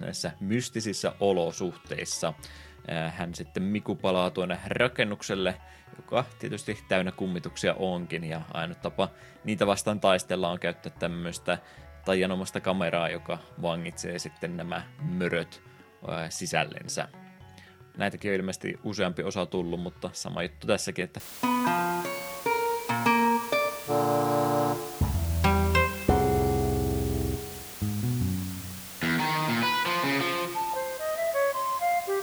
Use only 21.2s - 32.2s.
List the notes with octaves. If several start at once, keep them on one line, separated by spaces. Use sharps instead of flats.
B3
F3
C#5
A#4
A#2
A#3
D5
A#2 D3
C#2 F#2
E2
G3
C5
C2 F2 A2 G#4 F#5
G#2
B2
F#2
E2
D#3
A#2
B4
F3
C#3
F3
A5
C5
D#5
E5
C#5
C6
F5
G4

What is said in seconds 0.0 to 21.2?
näissä mystisissä olosuhteissa. Hän sitten Miku palaa tuonne rakennukselle, joka tietysti täynnä kummituksia onkin, ja ainut tapa niitä vastaan taistella on käyttää tämmöistä taianomasta kameraa, joka vangitsee sitten nämä möröt sisällensä. Näitäkin on ilmeisesti useampi osa tullut, mutta sama juttu tässäkin, että